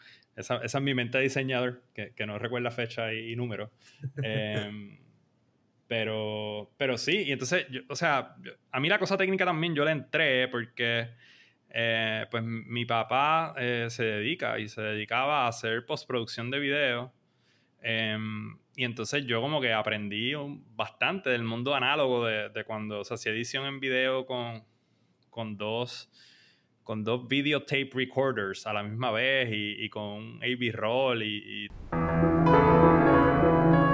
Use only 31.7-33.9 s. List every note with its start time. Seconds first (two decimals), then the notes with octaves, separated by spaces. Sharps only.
31.92 E2
32.08 E2
32.22 E3
32.38 C#3
32.46 B4
32.53 E2 A4
32.68 E2
32.83 E3
32.98 C#3
33.06 C#5
33.12 E2 B4
33.27 E2
33.42 E3
33.58 C#3
33.73 C#5